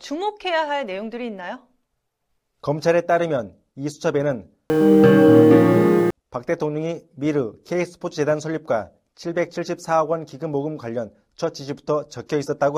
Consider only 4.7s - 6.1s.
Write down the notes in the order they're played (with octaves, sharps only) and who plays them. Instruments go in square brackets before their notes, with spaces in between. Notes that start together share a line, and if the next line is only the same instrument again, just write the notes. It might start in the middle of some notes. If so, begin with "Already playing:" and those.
Already playing: [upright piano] D#3
[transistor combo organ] G3
[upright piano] D#3 [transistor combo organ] C#4
[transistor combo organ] A#2
[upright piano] F3 [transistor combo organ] C#4
[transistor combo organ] G#3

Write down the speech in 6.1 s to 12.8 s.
박 대통령이 미르 K스포츠 재단 설립과 774억 원 기금 모금 관련 첫 지시부터 적혀 있었다고